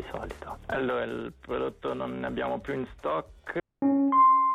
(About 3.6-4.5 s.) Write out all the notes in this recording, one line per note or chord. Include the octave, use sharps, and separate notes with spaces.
C#4
C6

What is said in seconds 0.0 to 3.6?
di solito. Allora, il prodotto non ne abbiamo più in stock